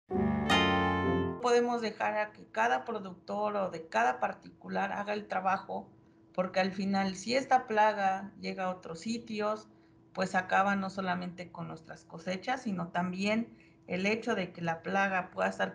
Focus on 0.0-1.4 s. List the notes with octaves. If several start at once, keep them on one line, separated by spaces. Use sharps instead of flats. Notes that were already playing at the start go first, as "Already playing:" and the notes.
D2 G2 G3 F#4
F#2 F4 A4 D#5 G5 G#5
C3 F3